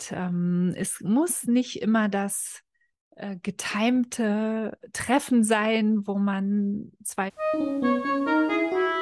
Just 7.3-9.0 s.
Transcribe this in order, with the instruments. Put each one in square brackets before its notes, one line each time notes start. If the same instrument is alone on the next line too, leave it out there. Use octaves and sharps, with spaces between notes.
[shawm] D#5
[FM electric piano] D#4
C#4
[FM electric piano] B3 [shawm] C#5
[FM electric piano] C#4 [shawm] C#5
[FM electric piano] D#4 [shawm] A#4
[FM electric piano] E4 [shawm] G#4
[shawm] E4 [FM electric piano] F#4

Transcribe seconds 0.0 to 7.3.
ähm, es muss nicht immer das äh, getimte Treffen sein, wo man zwei